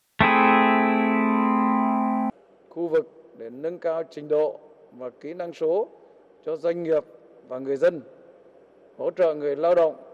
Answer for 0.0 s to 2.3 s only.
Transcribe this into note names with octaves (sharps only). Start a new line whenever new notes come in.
A3 C4 E4 G#4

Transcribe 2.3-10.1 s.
khu vực để nâng cao trình độ và kỹ năng số cho doanh nghiệp và người dân, hỗ trợ người lao động,